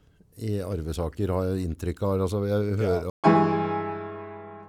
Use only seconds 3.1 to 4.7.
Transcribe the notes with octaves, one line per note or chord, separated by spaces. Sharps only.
G2 E3 G#3 E4 G#5 C#6